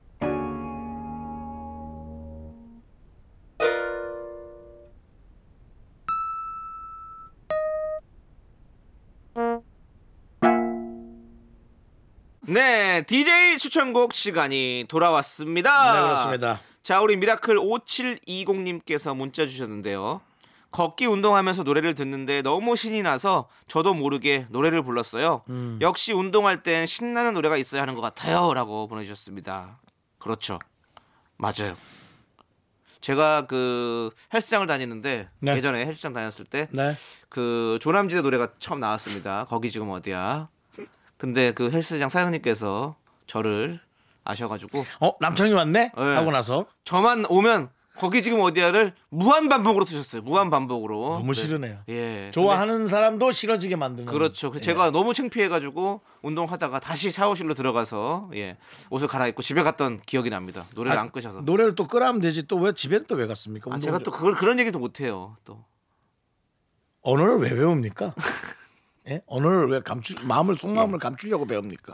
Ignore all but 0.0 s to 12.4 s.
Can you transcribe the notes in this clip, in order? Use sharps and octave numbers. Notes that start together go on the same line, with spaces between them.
D#2 D3 A#3 C#4 F#4 G#4 D5 G#5
F4 A#4 B4 D5 D#5
E6
D#5
A#3
A#3 F4 E5 F#5 G#5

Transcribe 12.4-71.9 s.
네, DJ 추천곡 시간이 돌아왔습니다. 네, 그렇습니다. 자, 우리 미라클 5720님께서 문자 주셨는데요. 걷기 운동하면서 노래를 듣는데 너무 신이 나서 저도 모르게 노래를 불렀어요. 음. 역시 운동할 땐 신나는 노래가 있어야 하는 것 같아요. 라고 보내주셨습니다. 그렇죠. 맞아요. 제가 그 헬스장을 다니는데 네. 예전에 헬스장 다녔을 때 네. 그 조남지대 노래가 처음 나왔습니다. 거기 지금 어디야? 근데 그 헬스장 사장님께서 저를 아셔가지고 어 남창이 왔네 네. 하고 나서 저만 오면 거기 지금 어디야를 무한 반복으로 쓰셨어요. 무한 반복으로. 너무 네. 싫으네요. 예. 좋아하는 사람도 싫어지게 만드는. 그렇죠. 그래서 예. 제가 너무 창피해가지고 운동하다가 다시 샤워실로 들어가서 예 옷을 갈아입고 집에 갔던 기억이 납니다. 노래를 아, 안 끄셔서. 노래를 또 끄라면 되지 또 왜 집에 또왜 갔습니까? 아, 제가 좀- 또 그걸 그런 얘기도 못 해요. 또 언어를 왜 배웁니까? 예? 언어를 왜 감추 마음을 속마음을 감추려고 배웁니까?